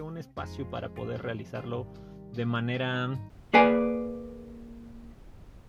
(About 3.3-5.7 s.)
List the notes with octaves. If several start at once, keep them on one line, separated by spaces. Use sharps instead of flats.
A#3 G#4 B4 D5 G#5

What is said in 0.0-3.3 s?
un espacio para poder realizarlo de manera